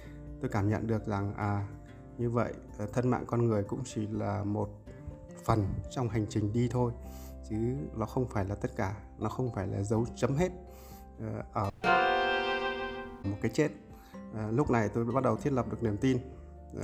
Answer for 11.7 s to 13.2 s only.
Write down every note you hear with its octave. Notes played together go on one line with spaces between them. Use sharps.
A#3 B3 F4 G4 C5